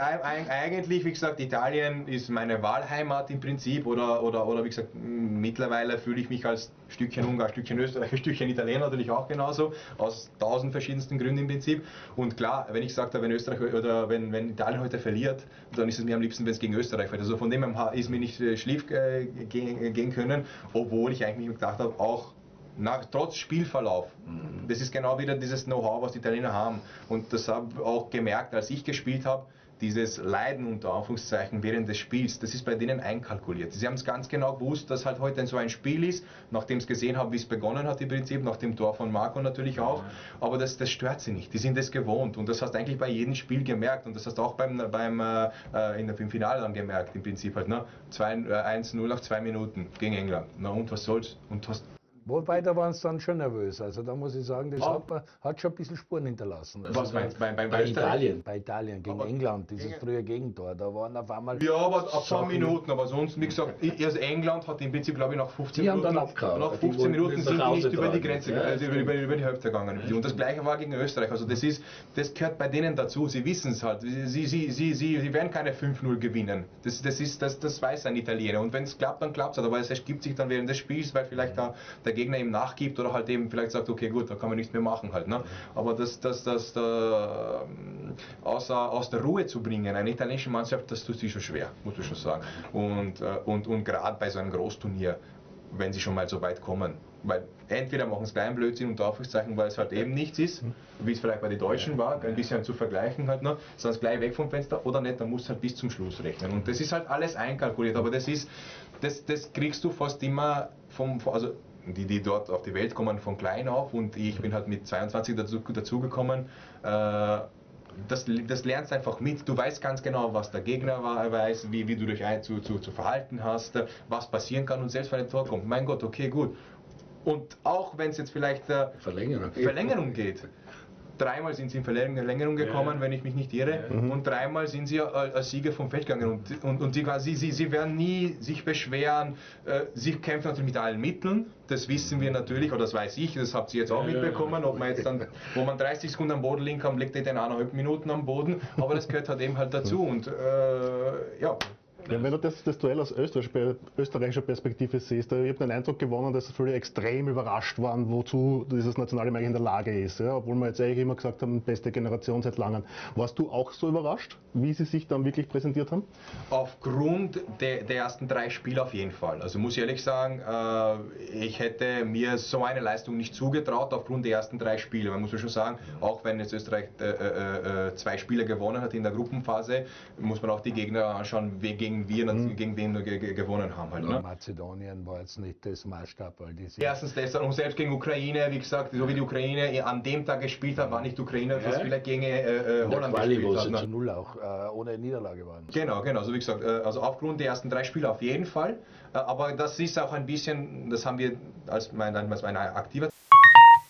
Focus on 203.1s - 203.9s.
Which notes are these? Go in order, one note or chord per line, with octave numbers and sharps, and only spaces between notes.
C#6
A#6
A#5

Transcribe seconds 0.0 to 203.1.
Eigentlich, wie gesagt, Italien ist meine Wahlheimat im Prinzip oder, oder, oder wie gesagt, mittlerweile fühle ich mich als Stückchen Ungar, Stückchen Österreich, Stückchen Italiener natürlich auch genauso, aus tausend verschiedensten Gründen im Prinzip. Und klar, wenn ich sage, wenn Österreich oder wenn, wenn Italien heute verliert, dann ist es mir am liebsten, wenn es gegen Österreich wird. Also von dem her ist mir nicht äh, schlief äh, gehen, gehen können, obwohl ich eigentlich gedacht habe, auch nach, trotz Spielverlauf. Mhm. Das ist genau wieder dieses Know-how, was die Italiener haben. Und das habe ich auch gemerkt, als ich gespielt habe, dieses Leiden unter Anführungszeichen während des Spiels, das ist bei denen einkalkuliert. Sie haben es ganz genau gewusst, dass halt heute so ein Spiel ist, nachdem sie gesehen haben, wie es begonnen hat im Prinzip, nach dem Tor von Marco natürlich auch, aber das, das stört sie nicht, die sind das gewohnt. Und das hast du eigentlich bei jedem Spiel gemerkt. Und das hast du auch beim, beim, äh, in der, im Finale dann gemerkt im Prinzip halt, ne? 1-0 äh, nach zwei Minuten gegen England, na und was soll's? Und hast Wobei, da waren sie dann schon nervös. Also da muss ich sagen, das hat, hat, schon ein bisschen Spuren hinterlassen. Also Was meinst du? Bei, bei, bei, Italien? Bei Italien, gegen aber England, dieses gegen frühe Gegentor. Da waren auf einmal. Ja, aber ein paar Minuten, aber sonst, wie gesagt, also England hat im Prinzip, glaube ich, nach 15 die Minuten. Haben dann nach 15 Minuten sind die nicht über die Grenze, ja, also über, über, über, die Hälfte gegangen. Und das gleiche war gegen Österreich. Also das ist, das gehört bei denen dazu. Sie wissen es halt. Sie, sie, sie, sie, sie werden keine 5-0 gewinnen. Das, das, ist, das, das weiß ein Italiener. Und wenn es klappt, dann klappt es. Aber es ergibt sich dann während des Spiels, weil vielleicht da der Gegner ihm nachgibt gibt oder halt eben vielleicht sagt, okay gut, da kann man nichts mehr machen halt. Ne? Aber das, das, das da, ähm, außer, aus der Ruhe zu bringen, eine italienische Mannschaft, das tut sich schon schwer, muss ich schon sagen. Und, äh, und, und gerade bei so einem Großturnier, wenn sie schon mal so weit kommen. Weil entweder machen sie gleich einen Blödsinn und Anführungszeichen, weil es halt eben nichts ist, wie es vielleicht bei den Deutschen war, ein bisschen zu vergleichen halt noch, sonst gleich weg vom Fenster oder nicht, dann musst du halt bis zum Schluss rechnen. Und das ist halt alles einkalkuliert, aber das ist, das, das kriegst du fast immer vom, also die, die dort auf die Welt kommen von klein auf und ich bin halt mit 22 dazu, dazugekommen. Äh, das, das lernst einfach mit. Du weißt ganz genau, was der Gegner weiß, wie, wie du dich ein, zu, zu, zu verhalten hast, was passieren kann und selbst wenn ein Tor kommt. Mein Gott, okay, gut. Und auch wenn es jetzt vielleicht äh, Verlängerung. Verlängerung geht, Dreimal sind sie in Verlängerung gekommen, ja. wenn ich mich nicht irre. Ja. Mhm. Und dreimal sind sie als Sieger vom Feld gegangen. Und, und, und sie, sie, sie werden nie sich beschweren. Äh, sie kämpfen natürlich mit allen Mitteln. Das wissen wir natürlich, oder das weiß ich, das habt ihr jetzt auch mitbekommen. Ob man jetzt dann, wo man 30 Sekunden am Boden liegen kann, liegt er dann eineinhalb Minuten am Boden. Aber das gehört halt eben halt dazu. Und äh, ja, Ja, wenn du das, das Duell aus österreichischer, Perspektive siehst, ich habe den Eindruck gewonnen, dass viele extrem überrascht waren, wozu dieses Nationalteam eigentlich in der Lage ist. Ja? Obwohl wir jetzt eigentlich immer gesagt haben, beste Generation seit langem. Warst du auch so überrascht, wie sie sich dann wirklich präsentiert haben? Aufgrund der, der ersten drei Spiele auf jeden Fall. Also muss ich ehrlich sagen, äh, ich hätte mir so eine Leistung nicht zugetraut aufgrund der ersten drei Spiele. Man muss ja schon sagen, auch wenn jetzt Österreich äh, äh, äh zwei Spiele gewonnen hat in der Gruppenphase, muss man auch die Gegner anschauen, gegen wir mhm. gegen wen wir gewonnen haben. Halt, ne? Mazedonien war jetzt nicht das Maßstab, weil die Erstens das und selbst gegen Ukraine, wie gesagt, so wie die Ukraine an dem Tag gespielt hat, war nicht Ukraine, was ja. vielleicht gegen äh, Holland Quali, gespielt hat. Ne? zu null auch äh, ohne Niederlage waren. Genau, genau. Also wie gesagt, äh, also aufgrund der ersten drei Spiele auf jeden Fall. Äh, aber das ist auch ein bisschen, das haben wir als meine, als meine aktive